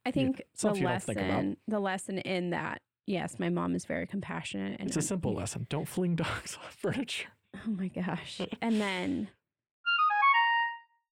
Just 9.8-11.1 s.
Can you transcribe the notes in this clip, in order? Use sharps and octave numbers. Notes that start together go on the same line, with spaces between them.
F6
D#6
G#5
C#6
A#5